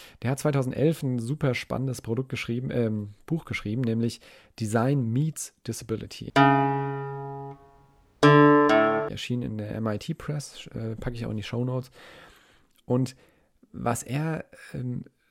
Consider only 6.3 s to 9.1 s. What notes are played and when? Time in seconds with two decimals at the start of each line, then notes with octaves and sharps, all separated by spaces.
6.36 C#3
8.23 D3
8.69 A2